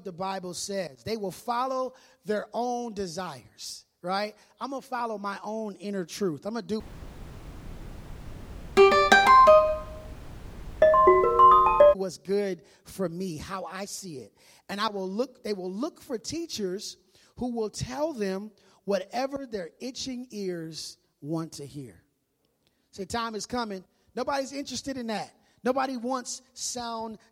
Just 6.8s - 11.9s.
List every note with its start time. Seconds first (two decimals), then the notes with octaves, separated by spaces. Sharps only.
8.77 G4
8.91 D5
9.12 G5
9.27 C6
9.47 D#5
10.82 D#5
10.94 C6
11.07 F#4
11.24 A#4
11.39 C6
11.51 D#6
11.66 A5
11.80 D5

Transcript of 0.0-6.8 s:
the Bible says. They will follow their own desires, right? I'm going to follow my own inner truth. I'm going to do